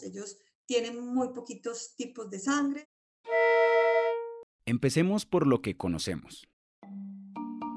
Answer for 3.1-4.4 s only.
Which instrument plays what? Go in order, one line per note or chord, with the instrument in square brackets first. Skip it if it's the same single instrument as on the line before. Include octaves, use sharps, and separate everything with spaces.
[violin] A#4 [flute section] E5